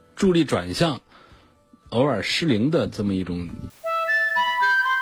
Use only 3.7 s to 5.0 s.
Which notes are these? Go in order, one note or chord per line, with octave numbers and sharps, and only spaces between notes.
E5
A6
B5
G6
C6